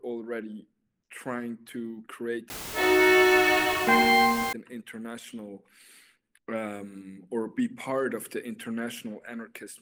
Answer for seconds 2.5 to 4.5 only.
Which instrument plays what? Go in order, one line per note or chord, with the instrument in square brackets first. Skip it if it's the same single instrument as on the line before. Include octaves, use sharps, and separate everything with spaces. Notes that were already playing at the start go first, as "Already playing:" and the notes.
[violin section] D#4 F#4 [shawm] A4
[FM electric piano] A#3 G5 [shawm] C6